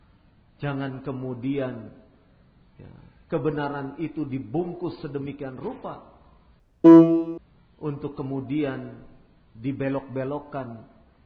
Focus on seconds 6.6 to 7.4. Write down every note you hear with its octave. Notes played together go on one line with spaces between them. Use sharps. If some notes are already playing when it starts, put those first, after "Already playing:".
E3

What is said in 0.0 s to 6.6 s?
Jangan kemudian ya, kebenaran itu dibungkus sedemikian rupa